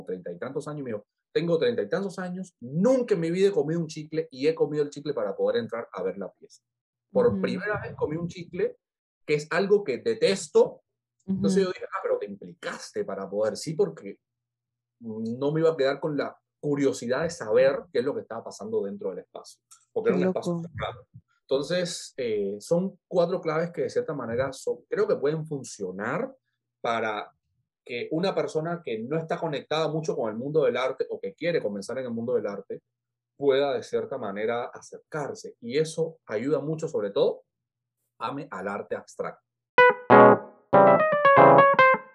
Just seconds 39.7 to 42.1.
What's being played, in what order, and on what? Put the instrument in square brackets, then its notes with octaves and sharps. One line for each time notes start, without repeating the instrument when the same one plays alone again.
[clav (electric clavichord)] B4
B2 G#3 C#4
C#3 E3 G3 C4
E5
D#5
D5
C#5
C#3 E3 G3 C4 C5
C#5
C5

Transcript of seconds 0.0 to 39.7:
treinta y tantos años y me dijo, tengo treinta y tantos años, nunca en mi vida he comido un chicle y he comido el chicle para poder entrar a ver la pieza. Por primera vez comí un chicle, que es algo que detesto. Entonces yo dije, ah, pero te implicaste para poder, sí, porque no me iba a quedar con la curiosidad de saber qué es lo que estaba pasando dentro del espacio, porque era un espacio cerrado. Entonces, eh, son cuatro claves que de cierta manera son, creo que pueden funcionar para que una persona que no está conectada mucho con el mundo del arte o que quiere comenzar en el mundo del arte pueda de cierta manera acercarse. Y eso ayuda mucho, sobre todo, ame al arte abstracto.